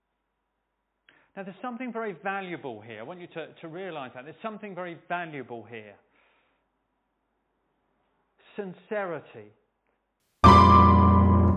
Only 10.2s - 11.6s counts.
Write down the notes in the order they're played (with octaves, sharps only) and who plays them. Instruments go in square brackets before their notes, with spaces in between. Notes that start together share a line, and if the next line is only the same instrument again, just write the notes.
[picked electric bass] F2 A#2 G3 [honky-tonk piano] B5 C6 D6